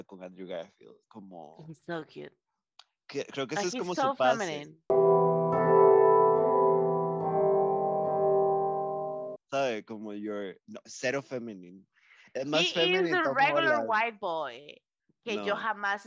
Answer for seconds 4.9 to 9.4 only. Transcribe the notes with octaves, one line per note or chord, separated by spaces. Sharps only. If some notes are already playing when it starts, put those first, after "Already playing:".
Already playing: C3 E3 B3
C3 E3 B3 A4
C3 E3 B3
D#3 G3 C4
D#3 G3 C4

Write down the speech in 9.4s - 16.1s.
¿sabe? Como your, no, cero feminine. Es más He is Tom regular Holland. white boy que yo No. jamás